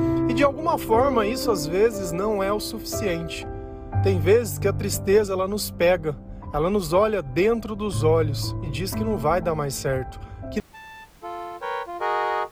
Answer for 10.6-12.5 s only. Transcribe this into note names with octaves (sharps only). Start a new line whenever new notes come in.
A5
F4 A4
A#4 B4 C#5 G5
F4
F#4 G#4 A#4 D#5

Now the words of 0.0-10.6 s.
E de alguma forma isso às vezes não é o suficiente. Tem vezes que a tristeza ela nos pega, ela nos olha dentro dos olhos e diz que não vai dar mais certo, que